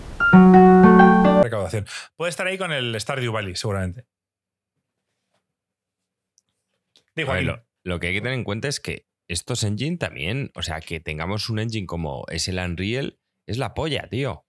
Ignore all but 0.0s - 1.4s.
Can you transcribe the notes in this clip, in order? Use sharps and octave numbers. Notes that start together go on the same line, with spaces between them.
F6
F#3
F#4
A3
G5
D4